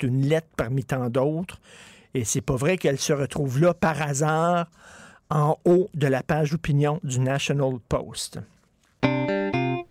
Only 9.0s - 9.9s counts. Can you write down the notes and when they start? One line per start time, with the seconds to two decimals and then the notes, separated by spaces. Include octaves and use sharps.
9.04 C3 D4
9.28 G3
9.54 C3 F4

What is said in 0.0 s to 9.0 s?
une lettre parmi tant d'autres et c'est pas vrai qu'elle se retrouve là par hasard en haut de la page opinion du National Post.